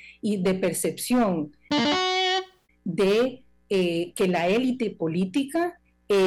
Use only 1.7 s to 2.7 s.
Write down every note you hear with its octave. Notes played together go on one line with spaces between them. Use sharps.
D4
A#3
D4
F#4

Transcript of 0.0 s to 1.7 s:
y de percepción